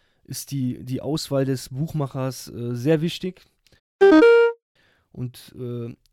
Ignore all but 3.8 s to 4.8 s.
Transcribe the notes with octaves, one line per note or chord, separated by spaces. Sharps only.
G4
D#4
A#4